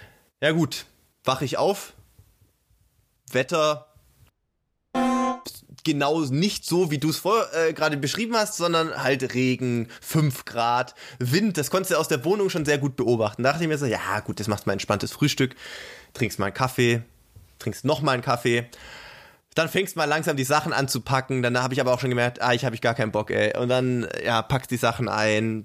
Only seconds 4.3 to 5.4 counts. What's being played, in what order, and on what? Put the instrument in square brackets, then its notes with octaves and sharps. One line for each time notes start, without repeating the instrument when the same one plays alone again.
[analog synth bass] B3 [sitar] C4 F4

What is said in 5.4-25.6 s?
genau nicht so, wie du es vor äh, gerade beschrieben hast, sondern halt Regen, 5 Grad, Wind. Das konntest du aus der Wohnung schon sehr gut beobachten. Da dachte ich mir so, ja gut, das macht mal entspanntes Frühstück, trinkst mal einen Kaffee, trinkst noch mal einen Kaffee dann fängst mal langsam die Sachen anzupacken. Dann habe ich aber auch schon gemerkt, ah, ich habe ich gar keinen Bock, ey. Und dann, ja, packst die Sachen ein.